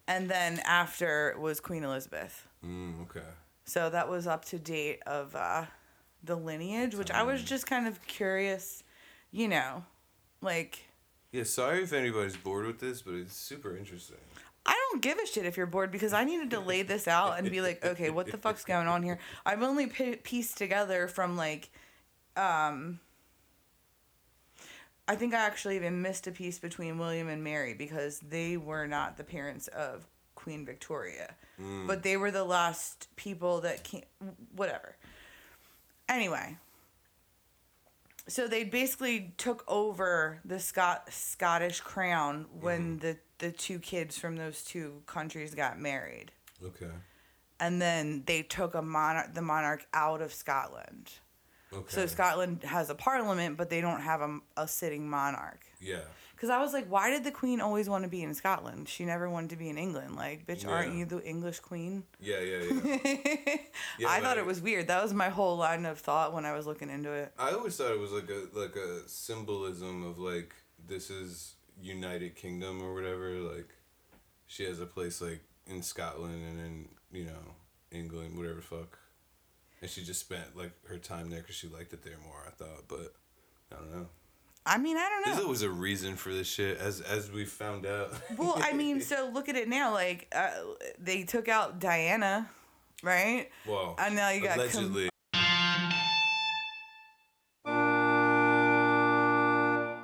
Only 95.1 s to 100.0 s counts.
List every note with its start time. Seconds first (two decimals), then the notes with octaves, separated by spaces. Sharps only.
95.34 F3
95.91 A5
97.66 A#2 D4 D6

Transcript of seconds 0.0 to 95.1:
and then after was Queen Elizabeth. Mm, okay. So that was up to date of uh, the lineage, which I was just kind of curious, you know, like Yeah. Sorry if anybody's bored with this, but it's super interesting. I don't give a shit if you're bored because I needed to lay this out and be like, okay, what the fuck's going on here? I've only pi pieced together from like, um, I think I actually even missed a piece between William and Mary because they were not the parents of Queen Victoria, but they were the last people that came. Whatever. Anyway. So they basically took over the Scot- Scottish crown when mm-hmm. the, the two kids from those two countries got married. Okay. And then they took a monarch, the monarch out of Scotland. So Scotland has a parliament, but they don't have a, a sitting monarch. Yeah. Because I was like, why did the queen always want to be in Scotland? She never wanted to be in England. Like, bitch, aren't you the English queen? Yeah, yeah, yeah. Yeah, I thought it was weird. That was my whole line of thought when I was looking into it. I always thought it was like a like a symbolism of like this is United Kingdom or whatever. Like she has a place like in Scotland and in you know England, whatever fuck. And she just spent like her time there because she liked it there more. I thought, but I don't know. I mean, I don't know. There's always a reason for this shit, as as we found out. Well, I mean, so look at it now. Like, uh, they took out Diana, right? well, And now you got com- allegedly.